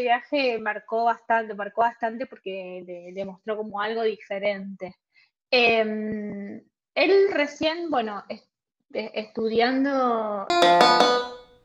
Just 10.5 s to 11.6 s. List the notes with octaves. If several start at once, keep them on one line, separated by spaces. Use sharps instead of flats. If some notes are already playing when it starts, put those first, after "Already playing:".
Already playing: F4
F3
B3
B3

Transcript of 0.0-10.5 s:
viaje marcó bastante, marcó bastante porque le, le mostró como algo diferente. Em, él recién, bueno, estudiando